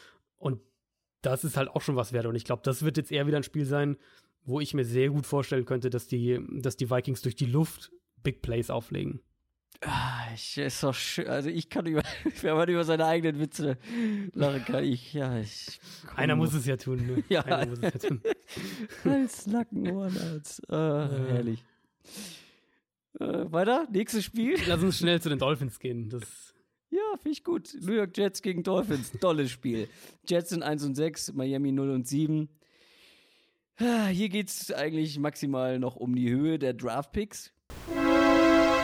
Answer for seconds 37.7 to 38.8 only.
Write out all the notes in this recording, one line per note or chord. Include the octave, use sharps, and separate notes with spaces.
C#4 E4 C5 E5